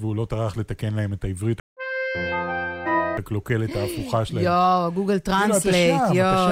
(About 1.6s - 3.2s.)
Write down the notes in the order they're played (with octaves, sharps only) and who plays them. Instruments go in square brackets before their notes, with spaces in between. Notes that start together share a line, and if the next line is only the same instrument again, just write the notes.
[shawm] C5
[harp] F2
A5 D#6
[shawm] G5
[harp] E4 E5 B5 [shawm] D#5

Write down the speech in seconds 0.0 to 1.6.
והוא לא טרח לתקן להם את העברית